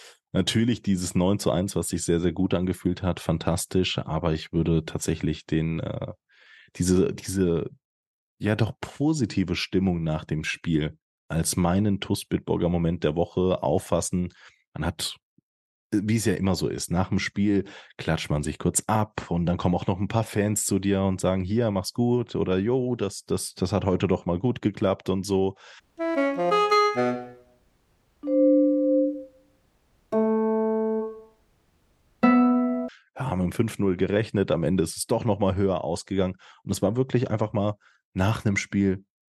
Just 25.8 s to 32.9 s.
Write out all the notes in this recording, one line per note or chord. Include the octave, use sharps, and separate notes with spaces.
E4
C#4
F3
G#4
G#4
B2
D4 C5
A3
B3 E5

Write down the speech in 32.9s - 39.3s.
Wir haben im 5-0 gerechnet, am Ende ist es doch noch mal höher ausgegangen und es war wirklich einfach mal nach einem Spiel